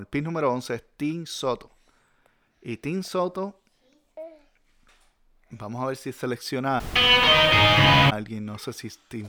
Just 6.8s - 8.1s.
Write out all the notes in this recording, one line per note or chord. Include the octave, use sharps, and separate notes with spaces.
B3
A#4 D#5
D#4 G#4
C#3 B4